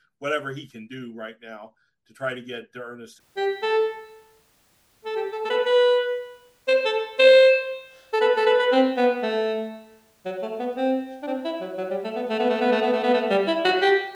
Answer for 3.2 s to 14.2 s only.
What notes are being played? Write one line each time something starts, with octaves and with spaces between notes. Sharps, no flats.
G4
A4
A4
G4
A4
A4
B4
B4
C5
A4
C5
A4
B4
A4
B4
B4
C4
B3
A3
F#3
A3
B3
C4
D4
C4
E4
F#3
F#3
G3
A3
B3
A3
B3
A3
B3
A3
B3
A3
B3
A3
G3
E4
F#4
G4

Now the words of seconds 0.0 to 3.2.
whatever he can do right now to try to get Ernest